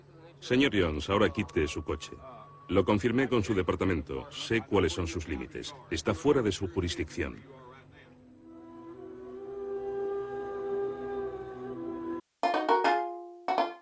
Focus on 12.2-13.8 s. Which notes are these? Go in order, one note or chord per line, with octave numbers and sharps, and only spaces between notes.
F4
D#4 F#4
F#4 A#4
F4 G#4
F#4
F4